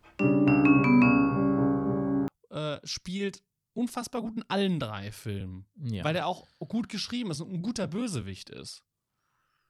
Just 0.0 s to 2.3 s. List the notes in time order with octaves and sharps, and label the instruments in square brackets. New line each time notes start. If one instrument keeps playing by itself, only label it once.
[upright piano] C#3 G3 [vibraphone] D4
[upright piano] C#2 [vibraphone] D4
[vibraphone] C#4
[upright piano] C#3 G3
[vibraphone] B3
[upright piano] C#2 [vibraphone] C#4
[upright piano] C#3 G3
C#2
C#3 G3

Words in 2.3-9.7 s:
äh, spielt unfassbar gut in allen drei Filmen. ja. Weil der auch gut geschrieben ist und ein guter Bösewicht ist.